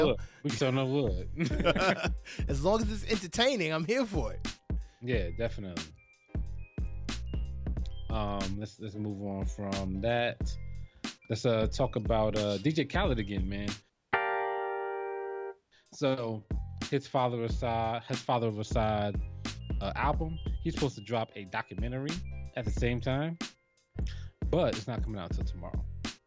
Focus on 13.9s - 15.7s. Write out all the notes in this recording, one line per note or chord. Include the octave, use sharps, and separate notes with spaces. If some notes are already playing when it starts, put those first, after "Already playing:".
G4 A#4 D5 F5 A5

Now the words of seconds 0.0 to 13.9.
We would. We certainly would. as long as it's entertaining, I'm here for it. Yeah, definitely. Um, let's let's move on from that. Let's uh talk about uh DJ Khaled again, man.